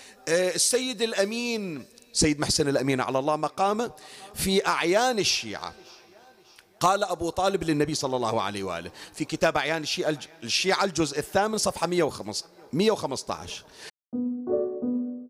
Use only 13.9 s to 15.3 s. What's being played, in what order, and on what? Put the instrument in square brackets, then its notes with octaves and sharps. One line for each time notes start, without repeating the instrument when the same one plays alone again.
[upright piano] B3
F#4 A4 D5
B3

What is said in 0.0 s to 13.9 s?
آه، السيد الأمين سيد محسن الأمين على الله مقامه في أعيان الشيعة. قال أبو طالب للنبي صلى الله عليه وآله في كتاب أعيان الشيعة الجزء الثامن صفحة 115